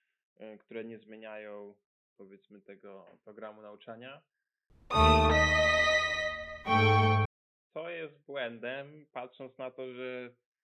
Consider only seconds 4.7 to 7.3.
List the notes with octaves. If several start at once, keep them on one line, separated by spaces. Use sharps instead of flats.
D#2 A3 D#6
D#5 B6
G#2 A3 G5 C#6